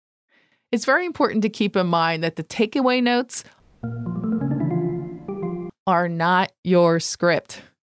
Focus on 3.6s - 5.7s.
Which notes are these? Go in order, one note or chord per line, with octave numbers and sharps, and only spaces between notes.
A#2 A#3
F3
G3
A3
A#3
C#3 C#4
D3 D4
E3 E4
F3 F4
G3 G4
F3 F4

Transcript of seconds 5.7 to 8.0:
are not your script.